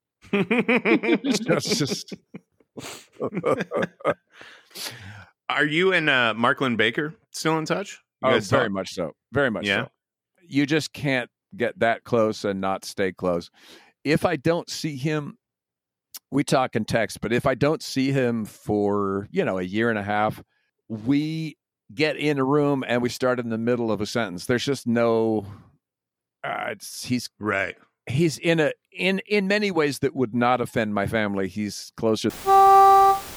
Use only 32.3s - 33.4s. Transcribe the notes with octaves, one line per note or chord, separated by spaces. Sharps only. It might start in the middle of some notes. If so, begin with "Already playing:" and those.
G4